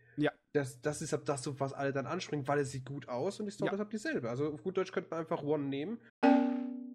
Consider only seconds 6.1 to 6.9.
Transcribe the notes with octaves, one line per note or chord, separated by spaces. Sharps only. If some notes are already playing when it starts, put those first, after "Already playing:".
B3 C#4 A#4 D5 G5